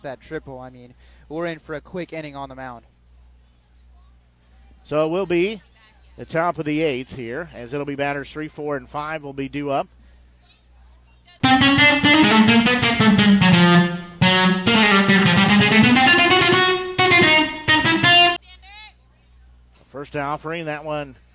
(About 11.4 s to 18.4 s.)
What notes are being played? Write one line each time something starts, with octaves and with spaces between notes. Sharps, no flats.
C4
C#4
D4
D4
D#4
G#3
A3
A#3
B3
A#3
A3
G#3
F#3
F3
F#3
A#3
A3
G#3
G3
G3
F3
G3
G#3
G#3
A3
B3
C4
F4
F4
F#4
F4
F#4
F#4
F4
D#4
D#4
E4
F4